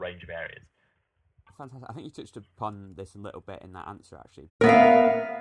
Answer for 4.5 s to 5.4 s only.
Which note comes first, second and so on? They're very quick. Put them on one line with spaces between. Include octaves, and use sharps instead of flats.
A#4 B3 E5 F5